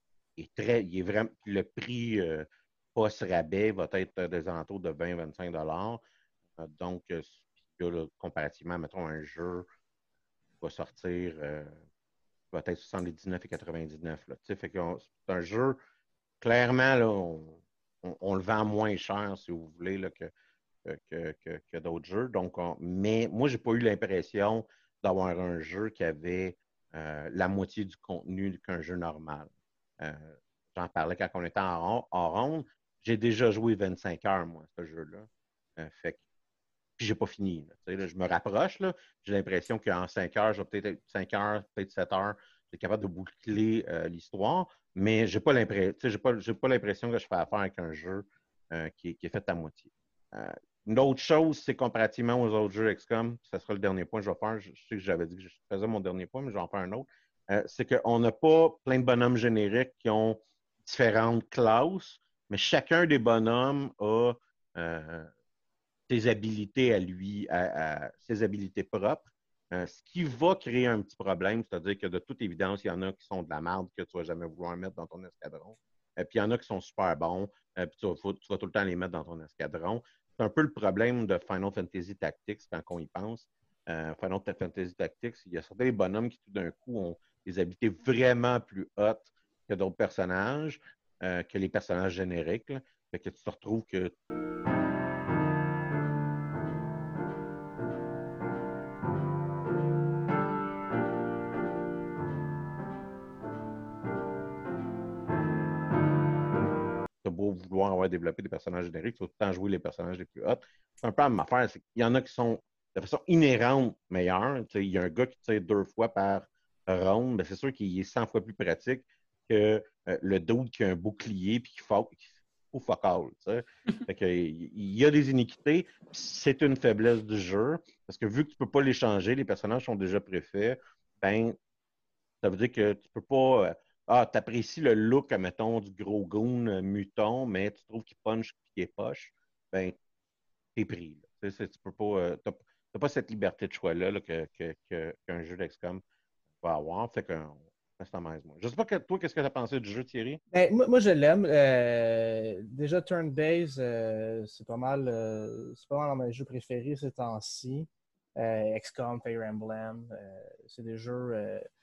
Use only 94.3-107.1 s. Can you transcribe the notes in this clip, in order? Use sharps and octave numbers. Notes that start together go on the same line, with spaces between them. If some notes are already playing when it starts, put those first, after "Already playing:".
Already playing: F3 A#3 D#4 A4
F2 C3 G3 C4 D#4
F2 D3 F3 A#3 D#4
D3 A3 D4
F2 C3 D#3 A3 D#4
G3 D4 F4 A#4
C3 F3 A#3 D4
C3 G3 D4 F4 A#4
G2 D3 F3 C4 G4
D3 F3 A#3
G3 D4 A4
A#2 F3 A#3 D4 G4
F3 A#3 D4 G4
F2 D3 A3
G3 C4 G4
A2 A3 D4
C3 G3 D4 G4 A#4
A2 F3 C4
F2 D#3 A3 C4
G2 D3 F3 A3 D#4
G2 F3 A#3 D#4 G4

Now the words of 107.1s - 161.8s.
tu beau vouloir avoir développé des personnages génériques, tu vas tout le temps jouer les personnages les plus hauts. C'est un peu la même affaire. Il y en a qui sont de façon inhérente meilleurs. il y a un gars qui tire deux fois par ronde, c'est sûr qu'il est 100 fois plus pratique que euh, le dude qui a un bouclier puis qui faut, ou fuck all. il y a des iniquités, c'est une faiblesse du jeu, parce que vu que tu peux pas les changer, les personnages sont déjà préfaits, ben ça veut dire que tu peux pas euh, ah, tu apprécies le look, mettons, du gros goon euh, muton, mais tu trouves qu'il punch et qu'il est poche, ben, t'es pris. Tu peux pas, euh, t'as, pas cette liberté de choix-là que, qu'un jeu d'excom va avoir. Fait que, moi. Je sais pas que, toi, qu'est-ce que tu as pensé du jeu, Thierry? Ben, moi, je l'aime. Euh, déjà, turn-based, c'est pas mal c'est pas mal dans mes jeux préférés ces temps-ci. XCOM, Fire Emblem, c'est des jeux